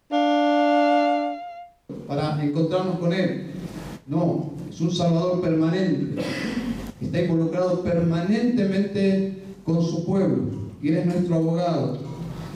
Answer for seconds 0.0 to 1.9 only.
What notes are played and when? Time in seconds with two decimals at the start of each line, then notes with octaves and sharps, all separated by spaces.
0.12 D4 F5